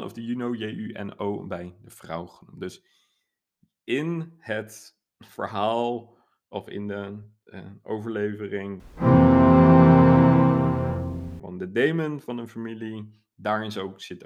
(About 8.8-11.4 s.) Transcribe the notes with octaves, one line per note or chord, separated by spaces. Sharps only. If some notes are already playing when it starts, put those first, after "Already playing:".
F2 C3 E3 A#3 C4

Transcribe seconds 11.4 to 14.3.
van de demon van een familie, daarin ook, zit